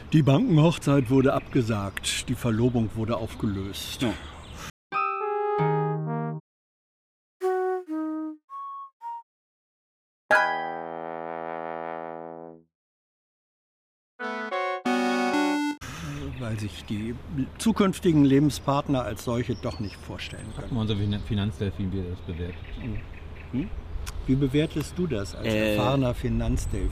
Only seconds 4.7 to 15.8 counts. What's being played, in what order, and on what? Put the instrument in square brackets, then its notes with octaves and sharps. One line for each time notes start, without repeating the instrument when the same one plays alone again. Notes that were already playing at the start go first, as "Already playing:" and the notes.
[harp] G4 D#6 E6
[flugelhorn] G#4
[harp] D#3
[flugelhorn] A#3
[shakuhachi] F#4
D#4
C#6
A#5
[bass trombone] E2 [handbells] D#5 F6 F#6 [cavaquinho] G5 B5 [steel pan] G#5
[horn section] A3 B3
F#4 C5 C#5
[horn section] G3 C#4 F#4 [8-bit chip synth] B3
[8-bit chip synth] D4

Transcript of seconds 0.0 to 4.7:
Die Bankenhochzeit wurde abgesagt, die Verlobung wurde aufgelöst. Ja.